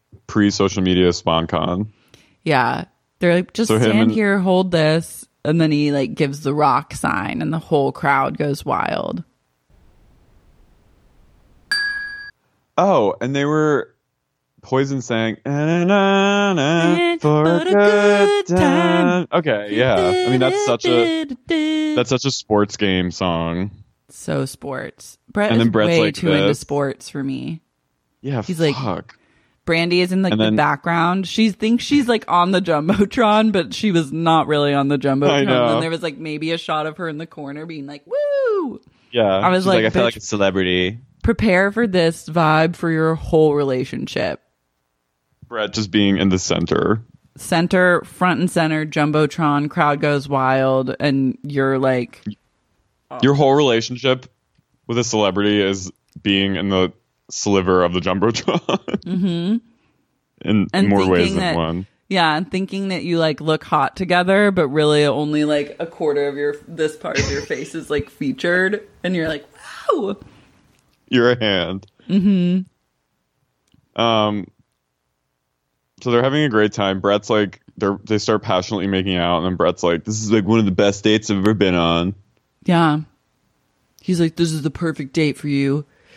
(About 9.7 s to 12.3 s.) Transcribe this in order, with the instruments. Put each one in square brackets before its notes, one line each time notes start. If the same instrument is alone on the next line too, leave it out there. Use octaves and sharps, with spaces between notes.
[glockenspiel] G#6